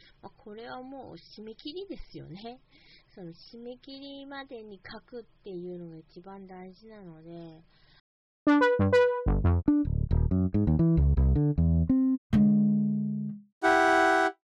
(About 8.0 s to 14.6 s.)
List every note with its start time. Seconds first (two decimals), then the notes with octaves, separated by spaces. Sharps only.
8.47 D4
8.61 B4
8.79 G2
8.93 B4
9.26 G1
9.44 F2
9.68 D4
9.85 D1
10.11 D#1
10.31 F#2
10.54 G#2
10.67 D#2
10.79 E3
10.97 C#2
11.17 C2
11.35 D3
11.58 E2
11.89 C4
12.33 D3 G#3
13.63 E4 G4 F#5